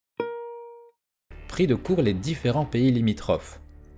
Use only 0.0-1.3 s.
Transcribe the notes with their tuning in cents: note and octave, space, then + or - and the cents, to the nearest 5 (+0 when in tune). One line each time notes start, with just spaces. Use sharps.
A#4 +20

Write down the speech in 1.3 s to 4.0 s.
prit de court les différents pays limitrophes.